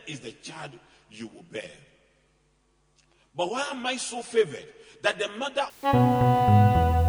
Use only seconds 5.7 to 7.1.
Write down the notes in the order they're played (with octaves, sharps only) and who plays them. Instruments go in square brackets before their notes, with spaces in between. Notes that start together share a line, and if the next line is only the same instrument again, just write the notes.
[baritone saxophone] C#4
[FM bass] B2 [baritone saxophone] B3
[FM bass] B2
G#2
E2